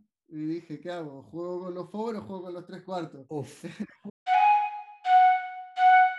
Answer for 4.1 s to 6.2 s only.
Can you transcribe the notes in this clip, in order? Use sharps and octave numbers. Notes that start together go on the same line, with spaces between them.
F#5
G#5
F#5
F#5